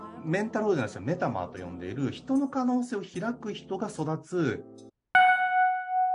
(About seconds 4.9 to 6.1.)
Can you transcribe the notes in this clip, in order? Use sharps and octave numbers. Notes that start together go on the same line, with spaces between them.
F#5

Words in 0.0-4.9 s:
メンタロイドじゃなくてメタマーと呼んでいる人の可能性を開く人が育つ